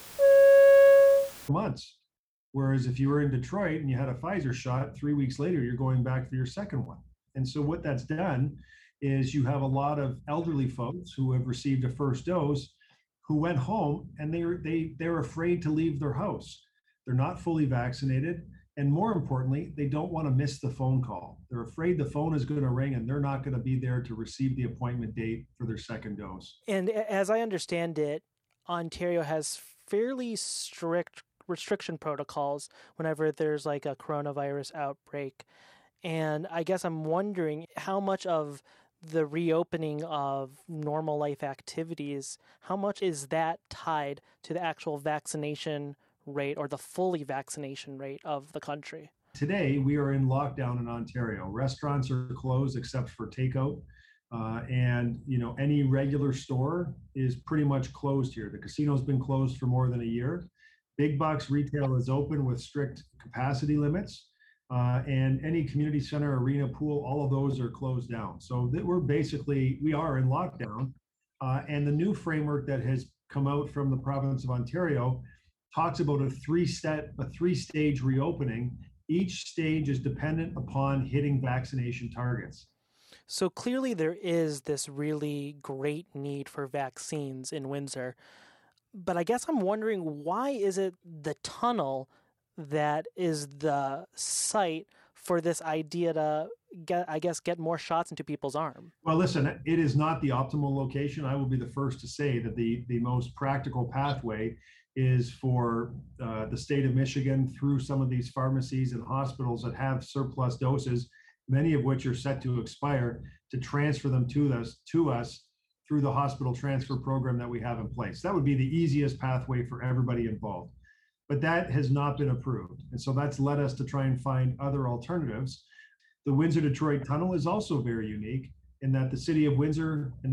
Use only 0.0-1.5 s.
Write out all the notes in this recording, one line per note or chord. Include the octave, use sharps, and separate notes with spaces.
C#5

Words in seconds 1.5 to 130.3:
months. Whereas if you were in Detroit and you had a Pfizer shot, three weeks later, you're going back for your second one. And so what that's done is you have a lot of elderly folks who have received a first dose who went home and they are they they're afraid to leave their house. They're not fully vaccinated. And more importantly, they don't want to miss the phone call. They're afraid the phone is going to ring and they're not going to be there to receive the appointment date for their second dose. And as I understand it, Ontario has fairly strict restriction protocols whenever there's like a coronavirus outbreak. And I guess I'm wondering how much of the reopening of normal life activities, how much is that tied to the actual vaccination rate or the fully vaccination rate of the country? Today, we are in lockdown in Ontario. Restaurants are closed except for takeout. Uh, and you know any regular store is pretty much closed here. The casino's been closed for more than a year. Big box retail is open with strict capacity limits. Uh, and any community center, arena, pool, all of those are closed down. So that we're basically we are in lockdown. Uh, and the new framework that has come out from the province of Ontario talks about a three step, a three stage reopening. Each stage is dependent upon hitting vaccination targets. So clearly, there is this really great need for vaccines in Windsor. But I guess I'm wondering why is it the tunnel that is the site for this idea to get i guess get more shots into people's arm. Well listen it is not the optimal location. I will be the first to say that the the most practical pathway is for uh, the state of michigan through some of these pharmacies and hospitals that have surplus doses many of which are set to expire to transfer them to us to us through the hospital transfer program that we have in place. That would be the easiest pathway for everybody involved but that has not been approved. And so that's led us to try and find other alternatives. The Windsor Detroit Tunnel is also very unique in that the city of Windsor and